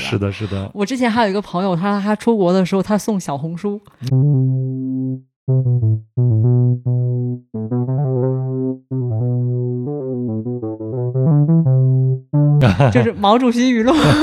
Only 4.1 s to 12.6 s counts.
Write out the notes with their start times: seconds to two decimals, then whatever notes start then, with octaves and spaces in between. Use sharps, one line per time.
4.11 C3
4.22 D3
4.33 C3
5.48 C3
5.65 B2
5.82 A2
6.17 B2
6.30 A2
6.44 B2
6.86 B2
7.54 A2
7.71 B2
7.87 C3
7.98 D3
8.04 C3
8.16 B2
8.23 C3
8.91 C3
9.01 B2
9.10 A2
9.20 B2
9.86 D3
10.00 C3
10.13 B2
10.28 A2
10.45 B2
10.62 A2
10.79 A2
10.92 C3
10.97 B2
11.14 C3
11.26 E3
11.31 D3
11.48 E3
11.65 C3
12.33 D3